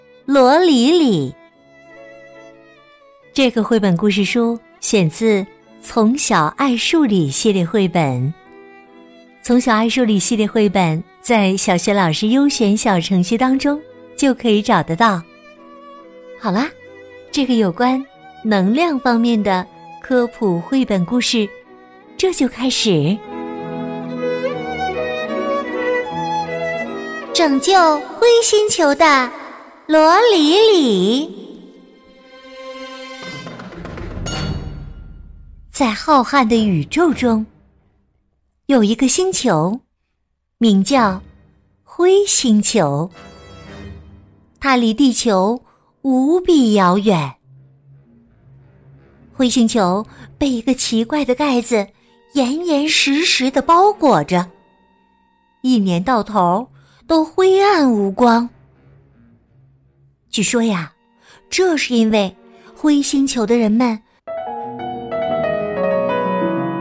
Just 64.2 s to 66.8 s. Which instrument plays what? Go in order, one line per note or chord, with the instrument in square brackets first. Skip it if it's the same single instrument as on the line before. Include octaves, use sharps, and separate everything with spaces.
[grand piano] E5
F#5
[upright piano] A#3 [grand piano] G#5
[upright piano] B2
[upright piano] C#2 [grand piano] F#5
[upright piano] A#3
[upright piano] E1 [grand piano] E5
[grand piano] F#5
[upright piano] D#2 [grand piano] E5
[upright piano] G#3 [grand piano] D#5
[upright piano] G#3
[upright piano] F#3 [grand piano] C#5
[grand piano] D#5
[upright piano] B2 [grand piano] C#5
[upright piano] C#4 [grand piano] B4
[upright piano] F#3
E3
C#3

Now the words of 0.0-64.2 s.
罗里里》。这个绘本故事书选自。从小爱数理系列绘本，从小爱数理系列绘本在小学老师优选小程序当中就可以找得到。好啦，这个有关能量方面的科普绘本故事，这就开始。拯救灰星球的罗里里。在浩瀚的宇宙中，有一个星球，名叫灰星球。它离地球无比遥远。灰星球被一个奇怪的盖子严严实实的包裹着，一年到头都灰暗无光。据说呀，这是因为灰星球的人们。